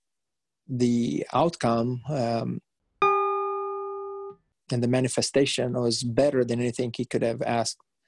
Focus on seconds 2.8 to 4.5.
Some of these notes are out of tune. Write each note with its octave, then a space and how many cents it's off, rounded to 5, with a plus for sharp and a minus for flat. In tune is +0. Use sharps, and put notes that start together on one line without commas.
G4 +10 G#5 +0 D#6 -35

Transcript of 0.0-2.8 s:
the outcome um,